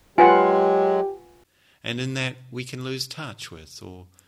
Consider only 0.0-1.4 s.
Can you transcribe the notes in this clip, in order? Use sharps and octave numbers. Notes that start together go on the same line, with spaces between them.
F#3 G#3 F4 G4 B4 F#5 G#5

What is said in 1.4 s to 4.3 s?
And in that we can lose touch with or